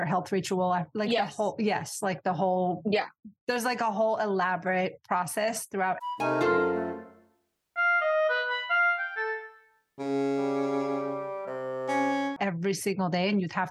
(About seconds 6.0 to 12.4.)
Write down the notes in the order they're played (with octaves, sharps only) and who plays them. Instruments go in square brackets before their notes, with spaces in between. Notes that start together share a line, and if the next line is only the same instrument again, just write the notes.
[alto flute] B5
[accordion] C3 A3 D#4 [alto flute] A#4 [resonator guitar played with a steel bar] G#5
[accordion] F#2 [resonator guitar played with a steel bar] F4 A4 C5
[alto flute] A3
[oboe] F5
D#5
B4
B5
F5
G5
A4
[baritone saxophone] C#3
[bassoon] G3
C3
[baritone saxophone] C#4